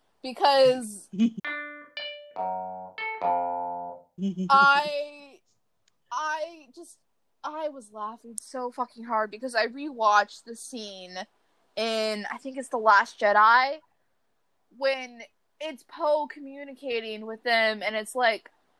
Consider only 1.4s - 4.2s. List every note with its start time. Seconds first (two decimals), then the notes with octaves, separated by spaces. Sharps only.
1.45 D4
1.97 D5
2.36 F#2
2.98 A4
3.22 F2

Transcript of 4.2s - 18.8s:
I I just I was laughing so fucking hard because I rewatched the scene in I think it's the Last Jedi when it's Poe communicating with them and it's like,